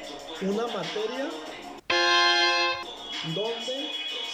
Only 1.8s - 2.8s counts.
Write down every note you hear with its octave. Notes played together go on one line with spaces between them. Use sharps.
F4 C5 G#5